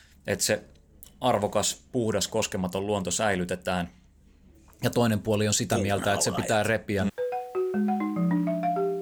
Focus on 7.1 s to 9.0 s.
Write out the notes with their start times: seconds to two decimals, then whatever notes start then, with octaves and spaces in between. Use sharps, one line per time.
7.18 B4
7.32 F#5
7.55 F#4
7.74 G#3
7.88 F#5
8.00 D#4
8.16 F3
8.31 D4
8.47 E5
8.63 F5
8.76 G4